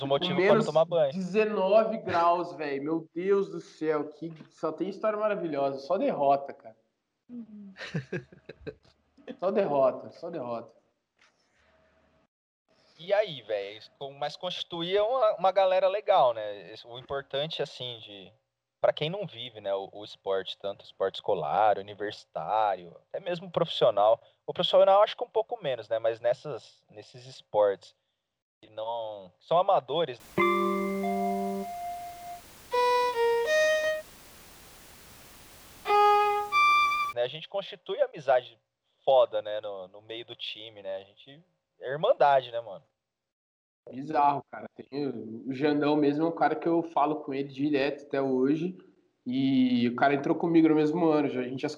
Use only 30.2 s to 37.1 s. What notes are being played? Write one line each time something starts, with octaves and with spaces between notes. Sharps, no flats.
G3 F4 C6 D6
F5
B4
A#4
D#5
G#4
D6